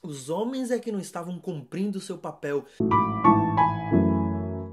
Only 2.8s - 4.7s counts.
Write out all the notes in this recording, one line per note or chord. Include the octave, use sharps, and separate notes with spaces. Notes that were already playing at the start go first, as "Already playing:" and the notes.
Already playing: A1 G#2 F#3 A3
B5 D6
A1 G#2 E3 A5 C#6
G#5 B5
F#2 E3 A3